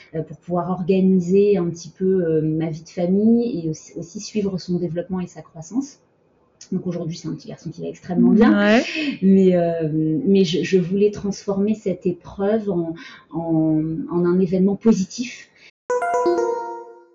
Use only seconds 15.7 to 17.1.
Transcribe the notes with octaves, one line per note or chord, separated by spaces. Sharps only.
B4
F5
B4
F4
A#4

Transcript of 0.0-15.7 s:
euh, pour pouvoir organiser un petit peu euh, ma vie de famille et aussi, suivre son développement et sa croissance. Donc aujourd'hui, c'est un petit garçon qui va extrêmement bien, mais, euh, mais je, je, voulais transformer cette épreuve en, en, en un événement positif